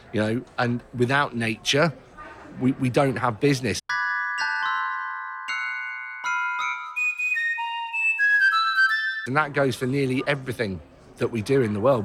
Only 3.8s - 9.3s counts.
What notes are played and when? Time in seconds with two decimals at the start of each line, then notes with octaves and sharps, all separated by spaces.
3.89 B5 D6 F#6 G#6 A6 B6
4.38 A5 F#6 G6 A6 B6 F7
4.63 C6 E6
5.48 E6 F#6 C7 C#7 F7
6.24 B5 E6 F6 C7 D#7
6.59 D#6 E6 C#7 D7
6.97 D#7
7.18 D#7
7.35 A#6
7.58 A#5
7.93 E7
8.19 G#6
8.40 G6
8.52 E6
8.76 G6
8.90 A6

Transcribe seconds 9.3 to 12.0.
And that goes for nearly everything that we do in the world.